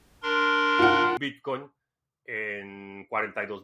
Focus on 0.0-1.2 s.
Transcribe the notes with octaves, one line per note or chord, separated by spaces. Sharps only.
D4 A#4 C6
F4 F#5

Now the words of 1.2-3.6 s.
Bitcoin en 42